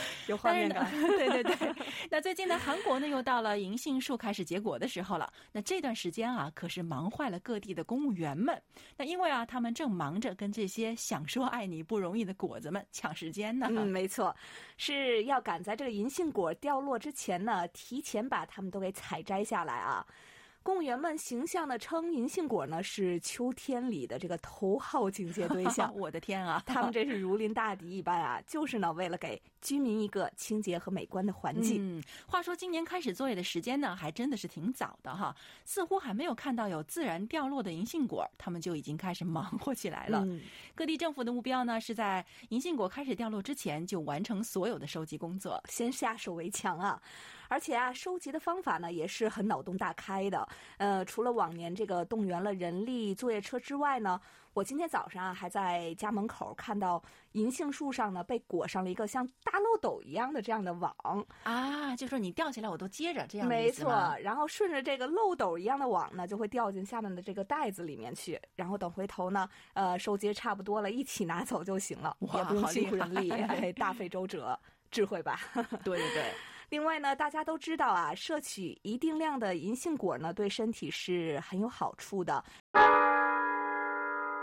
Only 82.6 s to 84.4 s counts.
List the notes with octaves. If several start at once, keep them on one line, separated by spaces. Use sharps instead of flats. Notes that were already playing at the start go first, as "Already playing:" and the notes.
D4 G#4 A#4 B4